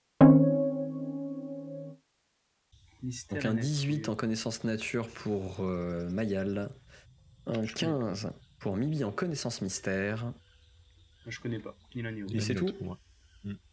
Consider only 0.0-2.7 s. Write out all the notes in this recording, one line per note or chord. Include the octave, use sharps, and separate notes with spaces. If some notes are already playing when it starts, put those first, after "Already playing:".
D#3 C4 C#4 C#5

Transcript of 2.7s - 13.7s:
Mystère Donc un nature. 18 en connaissance nature pour euh, Mayal, un 15 pour Mibi en connaissance mystère. Moi, Je connais pas, ni l'un ni l'autre. Et c'est tout ouais.